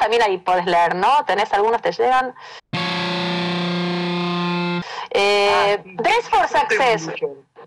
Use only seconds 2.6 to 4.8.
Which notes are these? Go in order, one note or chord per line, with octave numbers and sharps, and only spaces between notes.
F3 C#5